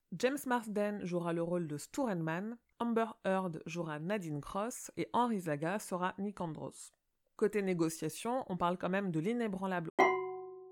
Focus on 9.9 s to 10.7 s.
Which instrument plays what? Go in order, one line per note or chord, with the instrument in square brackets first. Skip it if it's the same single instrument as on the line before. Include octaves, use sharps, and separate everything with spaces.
[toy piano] F4 F#4 F#5 C6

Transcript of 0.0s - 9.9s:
James Marsden jouera le rôle de Sturenman, Amber Heard jouera Nadine Cross et Henry Zaga sera Nick Andros. Côté négociation, on parle quand même de l'inébranlable